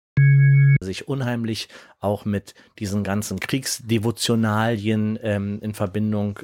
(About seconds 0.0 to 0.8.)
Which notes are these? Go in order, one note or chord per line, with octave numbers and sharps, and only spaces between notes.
C#3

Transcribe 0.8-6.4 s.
sich unheimlich auch mit diesen ganzen Kriegsdevotionalien ähm, in Verbindung